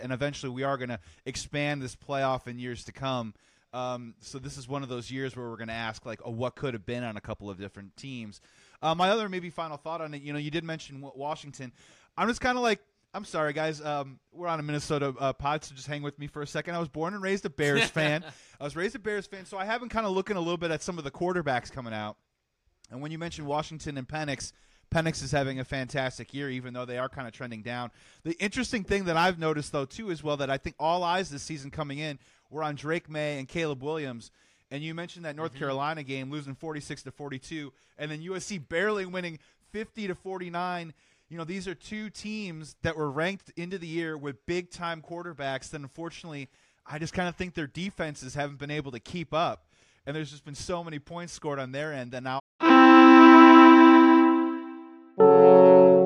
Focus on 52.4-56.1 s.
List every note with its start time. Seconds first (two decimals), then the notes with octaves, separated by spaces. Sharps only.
52.62 C4 E4
55.20 C#3 F#3 A4